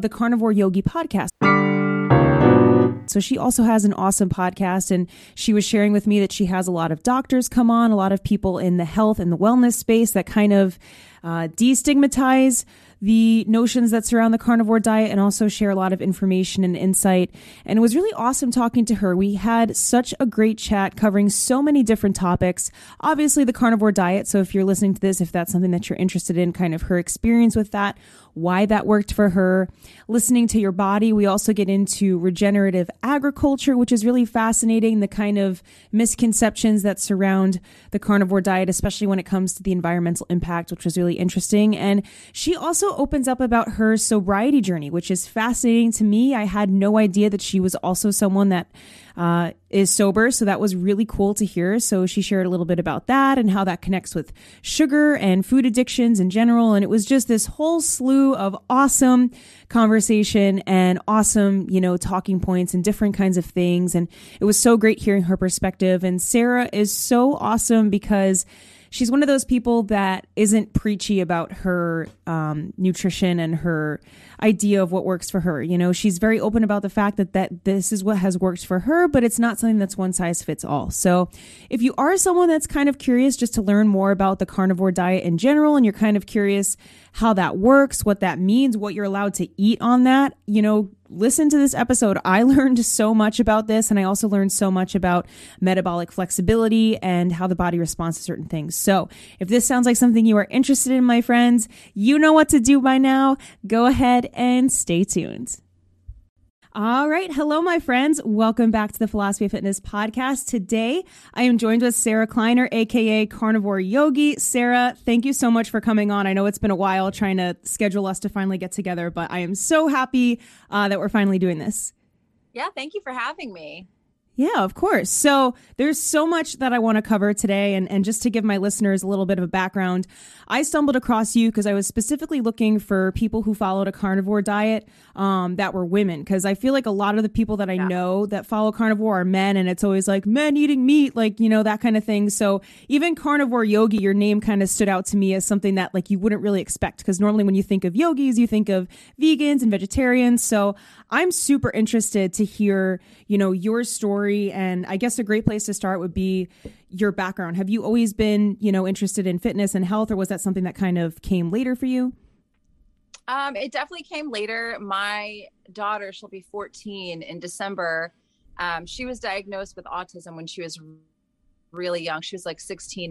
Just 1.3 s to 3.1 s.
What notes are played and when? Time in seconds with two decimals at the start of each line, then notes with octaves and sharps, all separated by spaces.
1.41 D3 G3 D6 F6 B6 C#7
2.10 D#1 C#2 D#3 C#5
2.41 G#2 B2 F3 F#3 B3 D4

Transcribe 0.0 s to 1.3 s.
the Carnivore Yogi podcast.